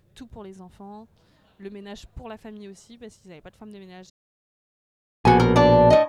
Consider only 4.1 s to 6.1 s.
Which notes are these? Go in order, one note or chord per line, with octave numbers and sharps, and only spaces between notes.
A#1 B2 F#4 G#5
A#4
D4 D5
A2 D#5